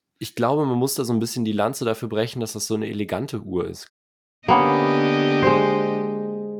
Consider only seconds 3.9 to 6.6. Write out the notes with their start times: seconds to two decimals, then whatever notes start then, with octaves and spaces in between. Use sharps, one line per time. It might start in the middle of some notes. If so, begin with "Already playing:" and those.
4.48 D3 A#3 B3 C#4 G4 D#5
5.42 G#3 C5